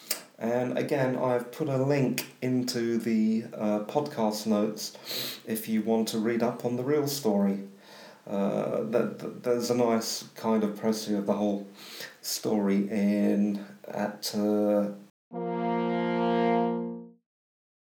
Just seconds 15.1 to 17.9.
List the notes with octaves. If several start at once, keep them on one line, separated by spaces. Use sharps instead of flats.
F3 A#3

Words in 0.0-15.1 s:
and again, I've put a link into the uh, podcast notes if you want to read up on the real story. Uh, that, there's a nice kind of pressing of the whole story in at uh,